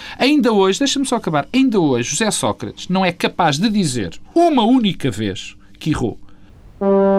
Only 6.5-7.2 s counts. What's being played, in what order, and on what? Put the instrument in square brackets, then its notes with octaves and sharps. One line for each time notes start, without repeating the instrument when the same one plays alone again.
[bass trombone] G3